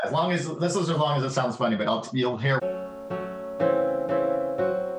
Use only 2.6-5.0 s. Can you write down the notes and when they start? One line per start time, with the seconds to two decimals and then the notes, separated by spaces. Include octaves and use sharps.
2.61 F#3 A3 C#4
3.10 F#3 A3 C#4
3.60 C#3 E3 C4 E4
4.09 C#3 E3 C4 E4
4.58 F#3 C4 F#4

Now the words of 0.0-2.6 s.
As long as this is as long as it sounds funny, but I'll, you'll hear